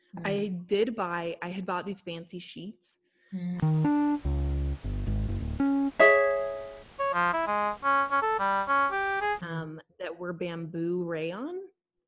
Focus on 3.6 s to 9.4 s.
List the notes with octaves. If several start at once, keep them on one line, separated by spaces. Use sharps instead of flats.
D#3
D4
C#2
G1
G#1
F#1
D1
C#4
G#4 C#5 E5
C#5
F3
E4
G#3
C#4
C#4
A4
G3
C#4
G4
G#4